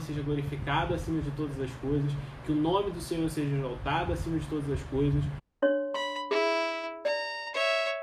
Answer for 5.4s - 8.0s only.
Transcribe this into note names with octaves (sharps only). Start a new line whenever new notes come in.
D4 C#5 C6
B5 C6
E4 G#4
D5 A#5
C#5 E5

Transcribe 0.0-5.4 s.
seja glorificado acima de todas as coisas, que o nome do Senhor seja exaltado acima de todas as coisas.